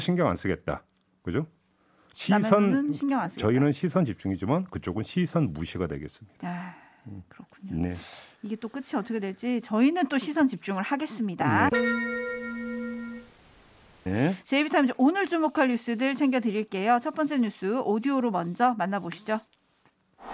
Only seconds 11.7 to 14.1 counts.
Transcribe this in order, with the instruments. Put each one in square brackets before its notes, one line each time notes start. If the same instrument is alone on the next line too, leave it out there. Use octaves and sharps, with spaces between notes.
[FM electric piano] A#3 B4 F6 A#6 C#7